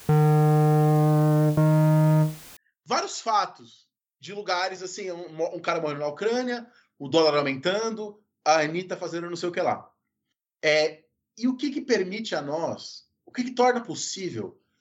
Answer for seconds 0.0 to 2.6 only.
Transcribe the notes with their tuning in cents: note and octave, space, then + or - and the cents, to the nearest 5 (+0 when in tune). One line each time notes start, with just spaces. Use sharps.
D#3 -40
D#3 -5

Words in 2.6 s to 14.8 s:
vários fatos de lugares assim, um, um cara morrendo na Ucrânia, o dólar aumentando, a Anitta fazendo não sei o que lá. É, e o que, que permite a nós, o que, que torna possível